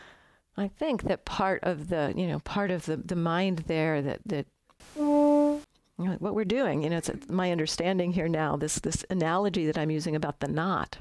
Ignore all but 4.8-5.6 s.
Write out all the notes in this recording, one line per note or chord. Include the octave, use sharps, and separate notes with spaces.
D4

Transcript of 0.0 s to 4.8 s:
I think that part of the, you know, part of the, the mind there that, that